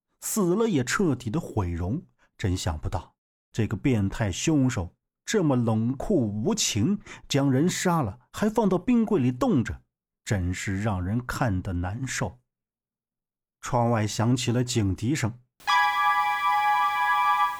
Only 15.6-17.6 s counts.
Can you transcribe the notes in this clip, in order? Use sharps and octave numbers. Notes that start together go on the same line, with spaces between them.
G#5 B5 D6 G#6